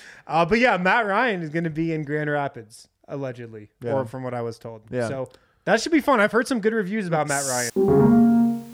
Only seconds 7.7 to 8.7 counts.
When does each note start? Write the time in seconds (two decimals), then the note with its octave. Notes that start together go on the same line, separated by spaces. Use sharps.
7.76 G3
7.88 C#3
8.00 A#3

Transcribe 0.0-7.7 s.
Uh, but yeah, Matt Ryan is going to be in Grand Rapids allegedly, Yeah. or from what I was told. Yeah. So that should be fun. I've heard some good reviews about Matt Ryan.